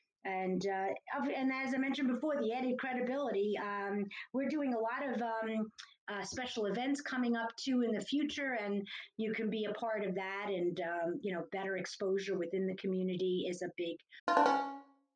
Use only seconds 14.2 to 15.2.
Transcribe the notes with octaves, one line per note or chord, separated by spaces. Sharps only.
F4
D4
C#4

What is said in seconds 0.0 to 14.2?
And uh, and as I mentioned before, the added credibility. Um, we're doing a lot of um, uh, special events coming up too in the future, and you can be a part of that. And um, you know, better exposure within the community is a big